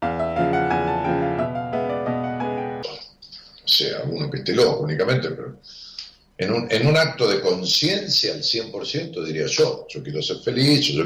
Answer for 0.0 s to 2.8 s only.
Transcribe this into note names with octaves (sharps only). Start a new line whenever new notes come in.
E2 F5
E5
C#3 F3 F5
F#5
E2 G#5
A5
C#3 F3 G5
F5
B2 E5
F5
G#3 B3 E5
D5
B2 D#5
F#5
G#3 B3 G#5
G5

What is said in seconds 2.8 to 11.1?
o sea, uno que esté loco únicamente, pero en un, en un acto de conciencia al 100% diría yo, yo quiero ser feliz, yo